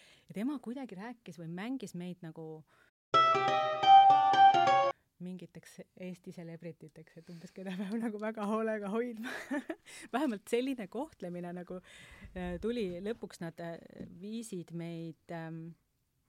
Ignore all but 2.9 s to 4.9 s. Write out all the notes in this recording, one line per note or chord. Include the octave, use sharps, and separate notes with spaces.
E5
G4
D#5
G5
D4
G5
F4
C#5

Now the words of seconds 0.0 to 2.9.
Ja tema kuidagi rääkis või mängis meid nagu